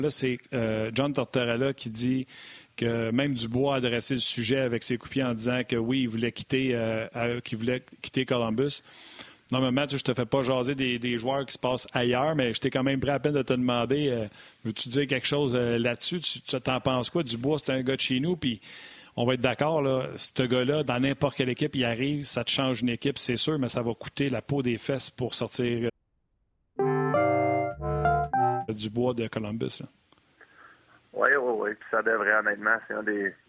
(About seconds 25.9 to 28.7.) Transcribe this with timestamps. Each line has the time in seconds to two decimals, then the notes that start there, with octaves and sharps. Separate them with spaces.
26.79 D3 C4 G4 A4
27.14 G#2 C3 D5 F5
27.75 C#2 D3
28.05 F5
28.33 B2 C4 G5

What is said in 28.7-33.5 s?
euh, du bois de Columbus. Oui, oui, oui. Puis ça devrait, honnêtement, c'est un des,